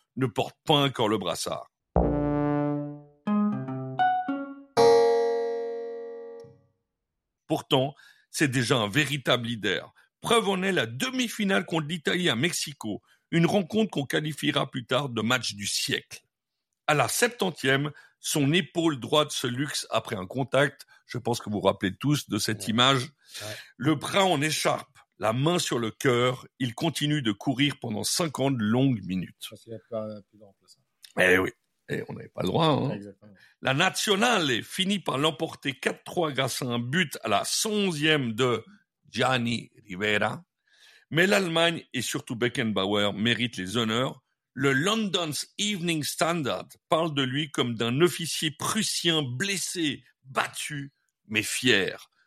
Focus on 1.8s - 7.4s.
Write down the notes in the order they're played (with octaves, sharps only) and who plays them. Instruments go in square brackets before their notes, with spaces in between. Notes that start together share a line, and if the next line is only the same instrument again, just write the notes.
[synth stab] A#1 [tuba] D3
[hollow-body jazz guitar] G#3
C3
C3
F#5
C#4
[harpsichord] A#3 C#4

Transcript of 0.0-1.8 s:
ne porte pas encore le brassard.